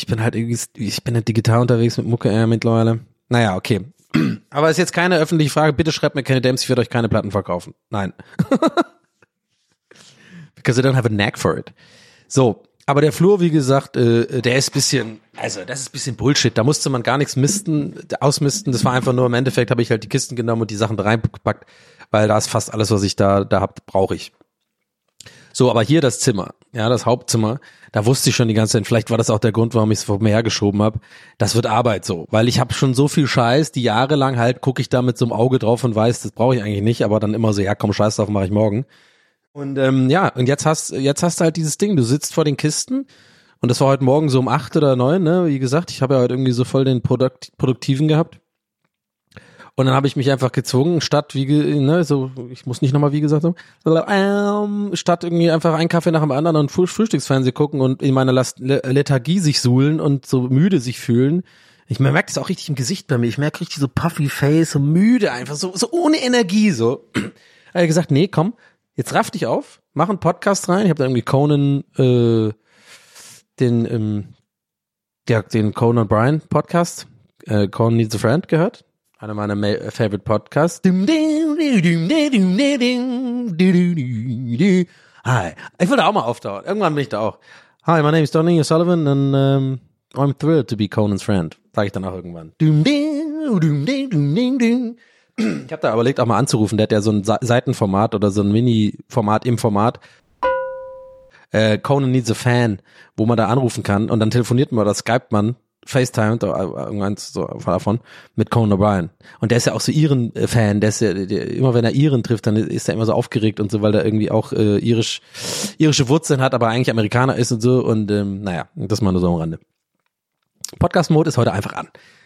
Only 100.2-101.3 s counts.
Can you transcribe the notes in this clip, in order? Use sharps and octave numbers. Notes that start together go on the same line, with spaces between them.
C5 B5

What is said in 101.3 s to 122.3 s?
Äh, Conan needs a fan, wo man da anrufen kann und dann telefoniert man oder skypt man FaceTime oder irgendeins so davon mit Conan O'Brien. Und der ist ja auch so ihren äh, Fan, der ist ja, der, immer wenn er ihren trifft, dann ist er immer so aufgeregt und so, weil er irgendwie auch äh, irisch, irische Wurzeln hat, aber eigentlich Amerikaner ist und so. Und ähm, naja, das mal nur so am Rande. Podcast-Mode ist heute einfach an.